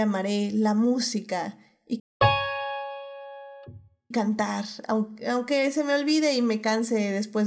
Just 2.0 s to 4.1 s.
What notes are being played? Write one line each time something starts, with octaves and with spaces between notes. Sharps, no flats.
C#5 G#5 A#5